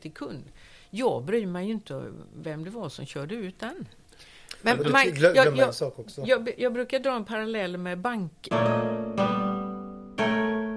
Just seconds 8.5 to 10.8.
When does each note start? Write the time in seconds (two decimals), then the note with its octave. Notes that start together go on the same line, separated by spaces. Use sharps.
8.51 A#2 A3 A#3 C#4
8.66 D#5
9.18 G3 B3
10.18 A3 A#4 C#5 G5